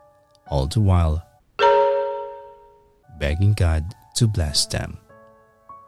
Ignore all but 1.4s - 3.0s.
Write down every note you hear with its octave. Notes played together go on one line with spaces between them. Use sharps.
G#4 A#4 C#5 A#5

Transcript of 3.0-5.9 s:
begging God to bless them.